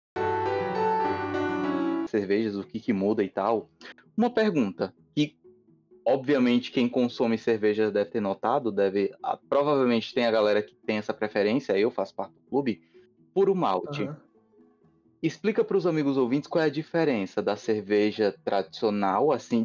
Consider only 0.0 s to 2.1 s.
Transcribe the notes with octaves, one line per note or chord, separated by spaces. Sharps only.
G2 F#4 A4
G4 B4
F#3
F#4 A4
G4
G2 D4 F#4
D4 F#4
F#3
C#4 E4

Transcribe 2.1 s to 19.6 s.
cervejas, o que, que muda e tal, uma pergunta que, obviamente, quem consome cerveja deve ter notado, deve. ah, provavelmente tem a galera que tem essa preferência, eu faço parte do clube, puro malte. Aham. Explica para os amigos ouvintes qual é a diferença da cerveja tradicional, assim,